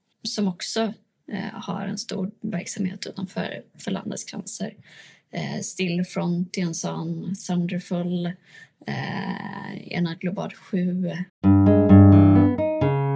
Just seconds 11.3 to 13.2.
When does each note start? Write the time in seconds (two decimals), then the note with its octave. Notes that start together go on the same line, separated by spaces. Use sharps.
11.44 G2
11.66 G#3
11.89 G2
12.12 E3
12.35 B3
12.58 D#4
12.81 C#3